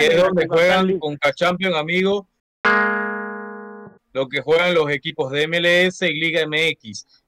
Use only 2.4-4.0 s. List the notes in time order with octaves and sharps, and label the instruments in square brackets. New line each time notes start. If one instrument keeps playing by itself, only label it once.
[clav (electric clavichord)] G#3 A#3